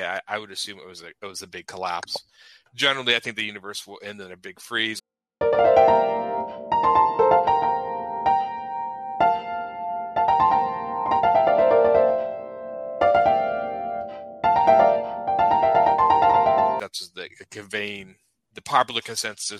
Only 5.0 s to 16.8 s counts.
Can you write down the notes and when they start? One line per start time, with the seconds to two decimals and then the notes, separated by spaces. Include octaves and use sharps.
5.41 A#4 D5
5.53 A#4 D5
5.59 F5
5.64 C5 E5
5.76 E5 G5
5.88 G5 A#5
6.72 A#5
6.83 A5 C6
6.95 A5 C6
7.19 A4 C5
7.31 F5 A5
7.47 G5 A#5
7.62 G5 A#5
8.26 G5 A#5
9.20 F5 A5
10.16 F5 A5
10.28 G5 A#5
10.40 A5 C6
10.51 G5 A#5
11.06 C6
11.11 G5 A#5
11.23 F5 A5
11.35 E5 G5
11.47 D5 F5
11.58 C5 E5
11.70 A#4 D5
11.84 D5
11.94 C5 E5
13.01 D5 F5
13.15 F5
13.26 E5 G5
14.44 F5 A5
14.56 G5 A#5
14.67 E5 G5
14.79 D5 F5
15.27 G5
15.39 F5 A5
15.51 G5 A#5
15.63 E5 G5
15.75 F5 A5
15.86 G5 A#5
15.98 A5 C6
16.10 G5 A#5
16.22 F5 A5
16.29 A#5
16.34 F5 A5
16.46 E5 G5
16.57 F5 A5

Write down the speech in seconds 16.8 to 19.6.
That's just the conveying the popular consensus.